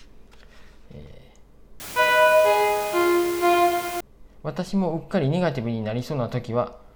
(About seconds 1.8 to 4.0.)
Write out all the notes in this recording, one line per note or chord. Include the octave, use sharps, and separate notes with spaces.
B4 D#5
G#4
F4
F4 F5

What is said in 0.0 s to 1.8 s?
えー、